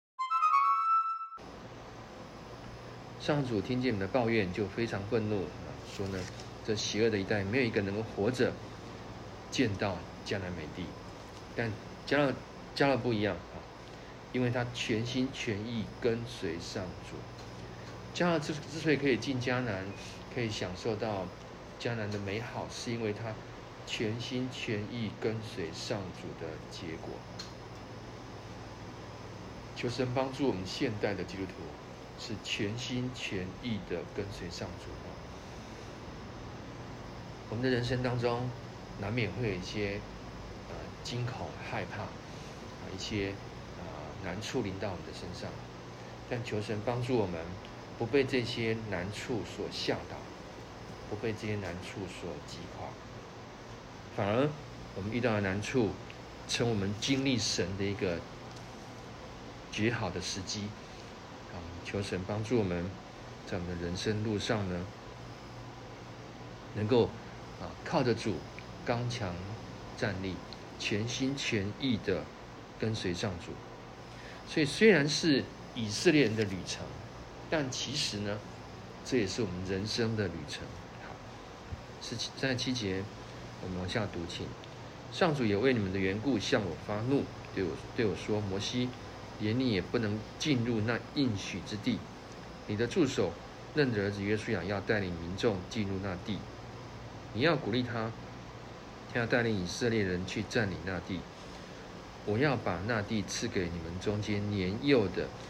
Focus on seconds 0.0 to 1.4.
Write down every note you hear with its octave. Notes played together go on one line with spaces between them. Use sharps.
C6
E6
D#6
C#6
E6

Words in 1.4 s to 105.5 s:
上主听见你们的抱怨，就非常愤怒啊，说呢，这邪恶的一代没有一个能够活着见到迦南美地。但迦勒迦勒不一样啊，因为他全心全意跟随上主。迦勒之之所以可以进迦南，可以享受到迦南的美好，是因为他全心全意跟随上主的结果。求神帮助我们现代的基督徒。是全心全意的跟随上主。我们的人生当中，难免会有一些呃惊恐、害怕啊，一些啊难处临到我们的身上。但求神帮助我们，不被这些难处所吓倒，不被这些难处所击垮，反而我们遇到的难处，成我们经历神的一个绝好的时机。啊求神帮助我们，在我们的人生路上呢，能够啊靠得住，刚强站立，全心全意的跟随上主。所以虽然是以色列人的旅程，但其实呢，这也是我们人生的旅程。好，十七三十七节，我们往下读，请。上主也为你们的缘故向我发怒，对我对我说：“摩西，连你也不能进入那应许之地。你的助手嫩的儿子约书亚要带领民众进入那地。你要鼓励他，他要带领以色列人去占领那地。我要把那地赐给你们中间年幼的，